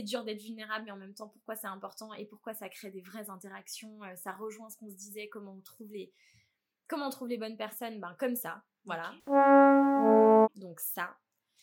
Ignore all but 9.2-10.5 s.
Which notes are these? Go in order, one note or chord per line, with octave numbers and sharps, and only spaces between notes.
C#4
A3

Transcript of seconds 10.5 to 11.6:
Donc ça,